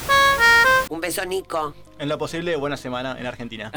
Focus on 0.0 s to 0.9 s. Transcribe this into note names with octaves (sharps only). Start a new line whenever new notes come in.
C#5
A#4
C5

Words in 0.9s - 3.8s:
Un beso, Nico. En lo posible, buena semana en Argentina.